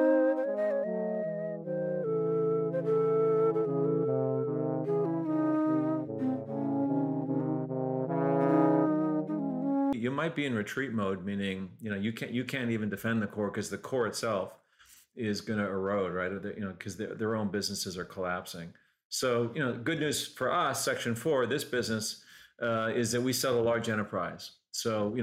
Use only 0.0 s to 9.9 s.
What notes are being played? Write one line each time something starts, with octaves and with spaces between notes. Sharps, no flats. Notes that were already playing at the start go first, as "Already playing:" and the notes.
Already playing: C4 D#4 C5
C5
G#3 C4 C#5
D#5
C#5
F#3 A3 D#5
E3 G#3
D#3 F#3 C5
C#3 E3 A4
C5
A4
A4
C#3 E3 G#4
A4
C3
C3 D#3
C#3 E3 G#4
E4
C#3 E3 D#4
C3 D#3
A2 C#3
C4
A2 C#3 C#4
C3 D#3
C4
C3 D#3 C#4
D#4
C3 D#3
C#3 E3
C#4
D#4
D#3 F#3
E3 G#3 D#4
C#4
C4
C#4